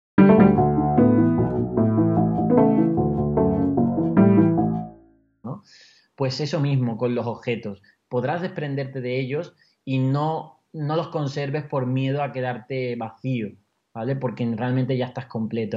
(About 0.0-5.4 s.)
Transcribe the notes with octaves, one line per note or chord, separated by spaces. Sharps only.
D3 G3
A3
D2 G3
D2
D3
A2 B3
E3
B1
B1
A2
E3
A1
A1
B3
C#3 A3
E3
D2
D2
F#2 A3
C#3
F#1
E3
A2 G3
E3
A1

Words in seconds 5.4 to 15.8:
¿no? Pues eso mismo con los objetos. Podrás desprenderte de ellos y no, no los conserves por miedo a quedarte vacío, ¿vale? Porque realmente ya estás completo.